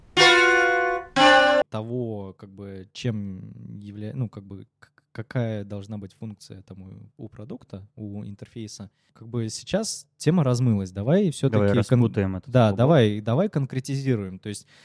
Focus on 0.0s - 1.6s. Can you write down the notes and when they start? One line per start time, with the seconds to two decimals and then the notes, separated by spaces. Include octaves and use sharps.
0.17 F4 F#4 B4
1.16 C4 D4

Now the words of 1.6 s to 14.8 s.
того, как бы, чем является, ну, как бы, какая должна быть функция там у, продукта, у интерфейса. Как бы сейчас тема размылась. Давай все-таки... Давай распутаем кон... это. Да, давай, давай конкретизируем. То есть